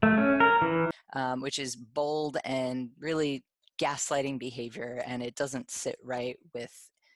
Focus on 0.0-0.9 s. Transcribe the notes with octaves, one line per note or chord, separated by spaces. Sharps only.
A3
C#4
A#4
E3